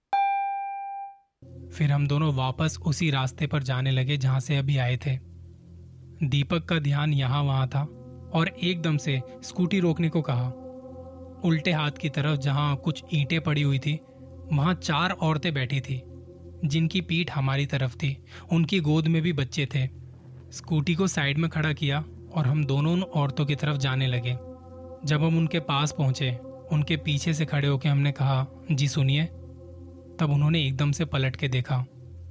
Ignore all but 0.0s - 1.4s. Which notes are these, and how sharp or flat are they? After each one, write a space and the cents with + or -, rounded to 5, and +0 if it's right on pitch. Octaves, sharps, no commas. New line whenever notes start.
G5 +20